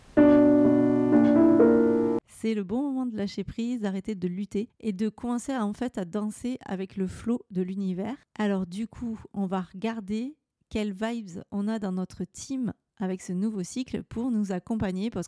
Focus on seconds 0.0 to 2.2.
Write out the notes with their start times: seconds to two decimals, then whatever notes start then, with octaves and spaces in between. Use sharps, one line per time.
0.17 B2 D4
0.65 B2
1.12 A#2 D4
1.35 E4
1.59 A#2 A#4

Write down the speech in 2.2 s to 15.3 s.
C'est le bon moment de lâcher prise, d'arrêter de lutter et de commencer à, en fait à danser avec le flot de l'univers. Alors du coup on va regarder quelles vibes on a dans notre team avec ce nouveau cycle pour nous accompagner parce